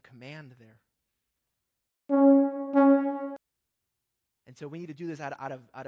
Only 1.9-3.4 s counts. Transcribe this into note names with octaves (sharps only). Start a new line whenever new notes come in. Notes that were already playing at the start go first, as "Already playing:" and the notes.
C#4
C#4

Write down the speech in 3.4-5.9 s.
And so we need to do this out, out, of, out